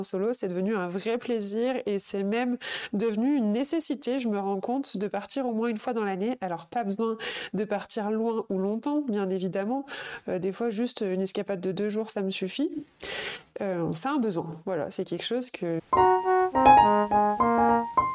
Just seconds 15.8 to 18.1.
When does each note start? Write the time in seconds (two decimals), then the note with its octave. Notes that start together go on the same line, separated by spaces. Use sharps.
15.93 C6
15.97 F#4 A#5
16.25 F#4
16.54 C4 A#5
16.66 G#5
16.77 A#5
16.83 G#3
17.11 G#3 G#5
17.40 A#3 C6
17.58 G#5
17.69 A#5
17.97 C6